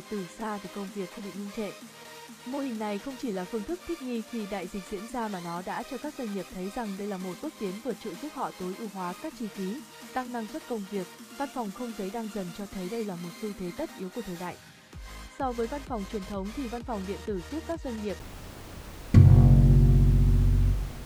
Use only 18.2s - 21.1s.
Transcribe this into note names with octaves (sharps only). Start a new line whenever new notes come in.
F#1 B2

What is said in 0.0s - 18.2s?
từ xa để công việc không bị ngưng trệ. Mô hình này không chỉ là phương thức thích nghi khi đại dịch diễn ra mà nó đã cho các doanh nghiệp thấy rằng đây là một bước tiến vượt trội giúp họ tối ưu hóa các chi phí, tăng năng suất công việc. Văn phòng không giấy đang dần cho thấy đây là một xu thế tất yếu của thời đại. So với văn phòng truyền thống thì văn phòng điện tử giúp các doanh nghiệp